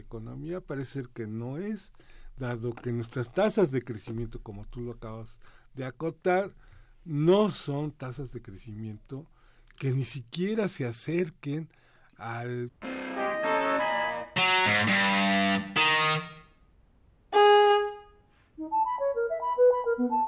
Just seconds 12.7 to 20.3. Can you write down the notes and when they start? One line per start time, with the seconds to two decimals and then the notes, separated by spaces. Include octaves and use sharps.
12.83 G2 C4
13.15 G#3 G4 D#5
13.44 C#4 A4 C#5 A#5
13.79 A#2 G#5 A#5 B5
14.38 F#3
14.66 G#2
14.88 G2
15.77 D#3
17.33 G#4
18.57 D#4
18.71 A5
18.85 B5
18.99 C#5
19.15 A#4
19.29 E5
19.41 B5
19.57 B4
19.71 B5
19.85 A#4
19.97 B3
20.10 A5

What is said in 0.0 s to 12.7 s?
economía parece ser que no es, dado que nuestras tasas de crecimiento, como tú lo acabas de acotar, no son tasas de crecimiento que ni siquiera se acerquen al